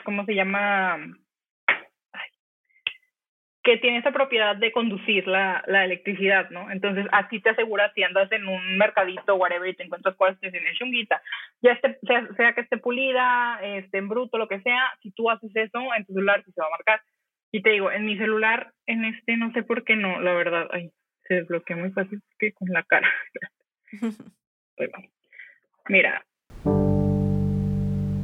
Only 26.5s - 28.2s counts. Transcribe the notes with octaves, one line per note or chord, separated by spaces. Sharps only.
G#1 G2 D3 G3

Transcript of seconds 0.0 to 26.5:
como se llama, que tiene esa propiedad de conducir la, la, electricidad, ¿no? Entonces, así te aseguras si andas en un mercadito, whatever, y te encuentras cuarzo que tiene chunguita, ya esté, sea, sea, que esté pulida, esté en bruto, lo que sea, si tú haces eso en tu celular, sí se va a marcar. Y te digo, en mi celular, en este, no sé por qué no, la verdad, ay, se desbloquea muy fácil que con la cara. Mira,